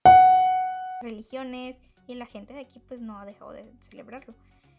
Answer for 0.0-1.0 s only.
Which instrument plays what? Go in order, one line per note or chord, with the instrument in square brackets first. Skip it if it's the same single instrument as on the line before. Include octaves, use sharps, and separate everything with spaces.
[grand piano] F#5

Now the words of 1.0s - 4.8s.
religiones y la gente de aquí pues no ha dejado de celebrarlo.